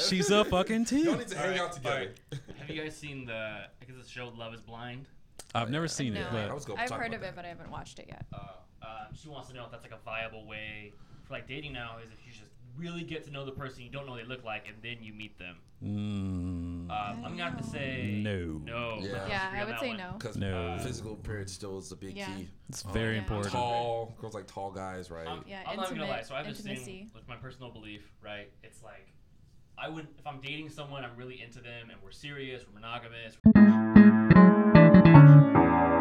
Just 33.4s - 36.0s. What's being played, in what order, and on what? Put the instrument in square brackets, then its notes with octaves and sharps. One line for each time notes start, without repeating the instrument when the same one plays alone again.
[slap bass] A3
[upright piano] A2 [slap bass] G#3
[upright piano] A2 [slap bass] G#3
[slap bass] E3
[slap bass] F#3 [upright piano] G#3
[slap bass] E3 [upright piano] D4
[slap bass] F#3
E3
[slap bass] D3 [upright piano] C#4
[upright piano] E2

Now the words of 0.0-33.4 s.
She's a fucking Y'all 10. need to hang Alright, out together. Have you guys seen the? I guess the show Love Is Blind. I've never seen no, it, I but was gonna I've heard about of it, but I haven't watched it yet. Uh, um, she wants to know if that's like a viable way for like dating now. Is if you just really get to know the person you don't know they look like, and then you meet them. mm, Um, I'm not gonna have to say No. No. Yeah. Yeah, I would say one. no. Because No. physical appearance still is a big Yeah. key. it's very yeah. important. Tall girls like tall guys, right? I'm, Yeah, I'm not even gonna lie. So I've just intimacy. seen with my personal belief, right? It's like I would if I'm dating someone, I'm really into them, and we're serious, we're monogamous,